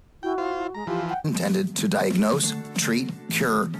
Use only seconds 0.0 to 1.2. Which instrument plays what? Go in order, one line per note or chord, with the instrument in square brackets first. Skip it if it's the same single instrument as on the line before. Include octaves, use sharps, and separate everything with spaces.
[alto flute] E4 [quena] F#4 [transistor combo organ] G5
[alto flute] E4 [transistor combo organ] F4 C5
[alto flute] E4
[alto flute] G#3 [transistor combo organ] A#5
[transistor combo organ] E3 F3 [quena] F4 [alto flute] G4
[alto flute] F#5 [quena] G5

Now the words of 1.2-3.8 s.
intended to diagnose, treat, cure,